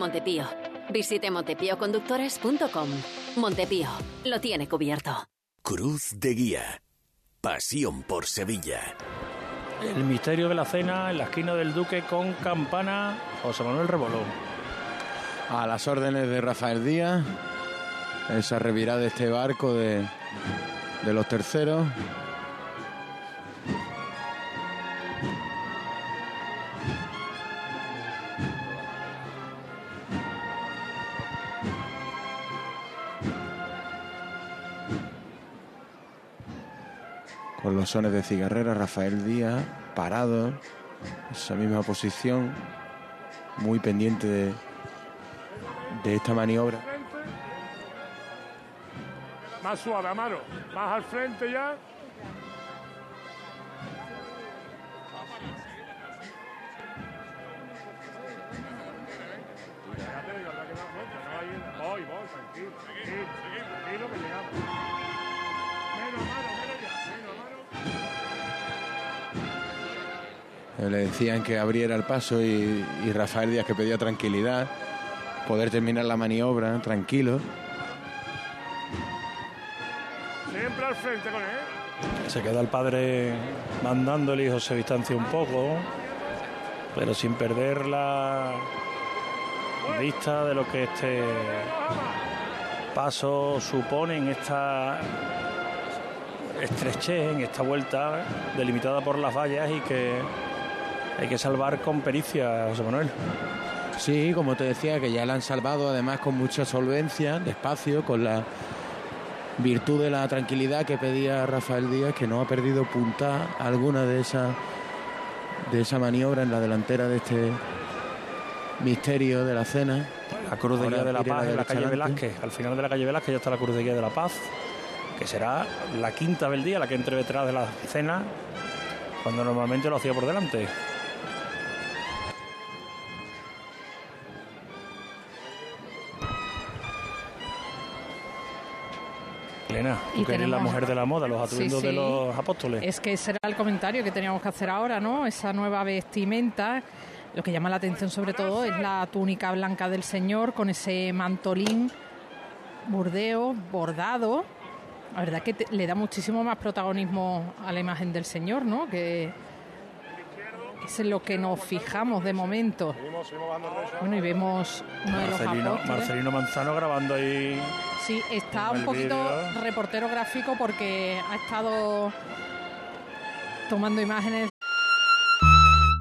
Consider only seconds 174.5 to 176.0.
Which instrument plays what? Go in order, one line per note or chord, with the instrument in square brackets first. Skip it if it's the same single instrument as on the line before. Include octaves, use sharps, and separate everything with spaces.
[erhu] F6
[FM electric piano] D#2 [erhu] E6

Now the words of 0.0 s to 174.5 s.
Montepío. Visite montepíoconductores.com. Montepío, lo tiene cubierto. Cruz de Guía. Pasión por Sevilla. El misterio de la cena en la esquina del Duque con campana José Manuel Rebolón. A las órdenes de Rafael Díaz, esa revirada de este barco de, de los terceros. Con los sones de cigarrera, Rafael Díaz, parado, esa misma posición, muy pendiente de, de esta maniobra. Más suave, Amaro. Más al frente ya. Ya te digo, la que no, no, no, voy, voy, tranquilo. Tranquilo, tranquilo que llegamos. Menos, menos. Eh, Le decían que abriera el paso y Rafael Díaz que pedía tranquilidad, poder terminar la maniobra tranquilo. Frente con él. Se queda el padre mandando, el hijo se distancia un poco, pero sin perder la vista de lo que este paso supone en esta estrechez, en esta vuelta delimitada por las vallas y que hay que salvar con pericia, José Manuel. Sí, como te decía, que ya la han salvado además con mucha solvencia, despacio, con la virtud de la tranquilidad que pedía Rafael Díaz, que no ha perdido punta alguna de esa de esa maniobra en la delantera de este misterio de la cena. La Cruz de Guía de la Paz en la calle. Velázquez. Al final de la calle Velázquez ya está la Cruz de Guía de la Paz, que será la quinta del día, la que entre detrás de la cena, cuando normalmente lo hacía por delante. Elena, tú Y que eres la mujer de la moda, los Sí, atuendos de sí. los apóstoles. Es que ese era el comentario que teníamos que hacer ahora, ¿no? Esa nueva vestimenta. Lo que llama la atención sobre todo es la túnica blanca del Señor con ese mantolín burdeo, bordado. La verdad que te- le da muchísimo más protagonismo a la imagen del Señor, ¿no? Que es en lo que nos fijamos de momento. Bueno, y vemos uno de los Marcelino, apóstoles. Marcelino Manzano grabando ahí. Sí, está un poquito reportero gráfico porque ha estado tomando imágenes